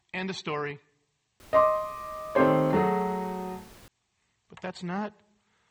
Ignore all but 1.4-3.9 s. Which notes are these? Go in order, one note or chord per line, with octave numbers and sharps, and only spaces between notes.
D#5 C6 D6
D#3 A3 C4 G4 C5 C#5
F#3 A3 F#4 G#4